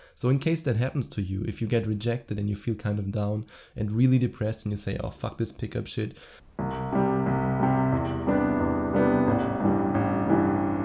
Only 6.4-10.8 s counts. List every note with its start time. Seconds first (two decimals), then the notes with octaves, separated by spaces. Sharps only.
6.59 C2
6.92 C3 G3
7.26 C2
7.60 C3 G3
7.92 E2
8.27 C3 G3 B3 D4
8.60 E2
8.94 C3 G3 B3 D4
9.27 A1
9.60 G2 E3 G3
9.94 A1
10.28 G2 E3 G3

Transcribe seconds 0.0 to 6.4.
So in case that happens to you, if you get rejected and you feel kind of down and really depressed and you say, oh fuck this pickup shit,